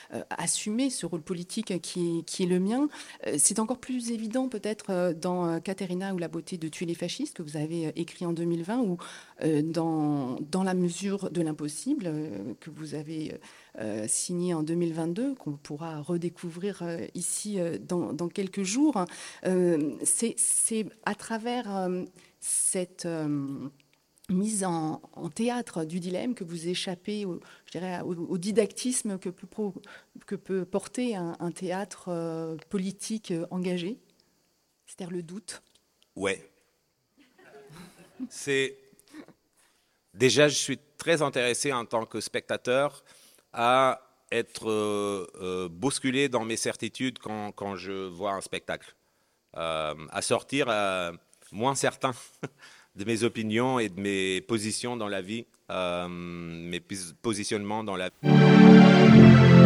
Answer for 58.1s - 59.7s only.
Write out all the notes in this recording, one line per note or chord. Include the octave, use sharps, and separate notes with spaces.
D3 F#3 A3 G5
F5
F2 C3 F3 A3 E5